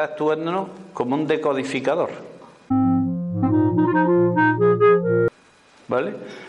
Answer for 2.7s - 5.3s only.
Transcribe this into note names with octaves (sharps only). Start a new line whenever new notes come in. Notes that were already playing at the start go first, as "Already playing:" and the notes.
Already playing: G#2 C4
F3
F3
G#2
C4
A#2 D#4
F3
D#4
F4
F3 D#4
F4
A#2
A#2 D#4
F3 G#4
F3 G#4
A#2 A#4